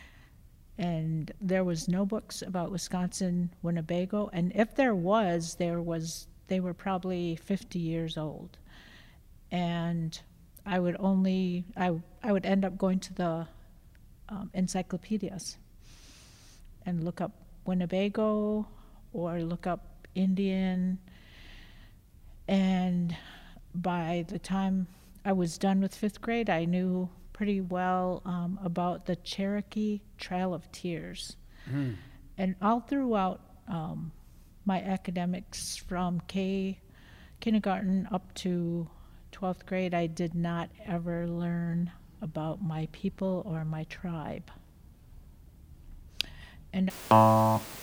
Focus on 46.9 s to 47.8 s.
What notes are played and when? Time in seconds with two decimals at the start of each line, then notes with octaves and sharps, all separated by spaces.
47.11 A2